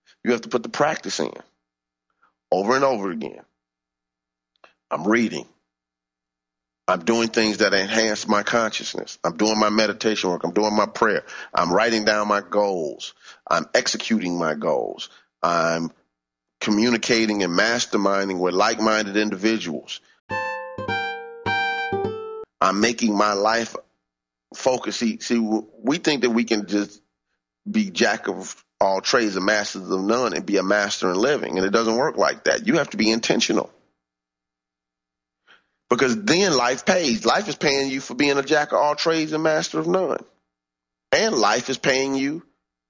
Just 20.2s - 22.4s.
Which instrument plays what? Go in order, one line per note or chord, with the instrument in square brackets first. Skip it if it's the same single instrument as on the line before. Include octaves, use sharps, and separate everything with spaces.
[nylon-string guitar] C5 [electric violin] A5
[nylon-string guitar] C5
[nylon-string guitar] A#4 [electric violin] G5
[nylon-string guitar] A#4 [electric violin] G5
[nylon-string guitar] G4
A4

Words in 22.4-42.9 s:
I'm making my life focus. See, see, we think that we can just be jack of all trades and masters of none and be a master in living. And it doesn't work like that. You have to be intentional because then life pays. Life is paying you for being a jack of all trades and master of none. And life is paying you